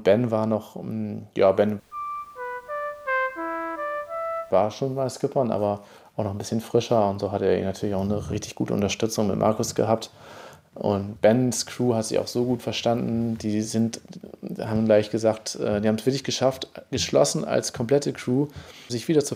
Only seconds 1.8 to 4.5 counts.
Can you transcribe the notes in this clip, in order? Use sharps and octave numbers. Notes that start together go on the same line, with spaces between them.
D6
B4
D5
C5
E4
D5
E5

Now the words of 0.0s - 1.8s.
Ben war noch, mm, ja, Ben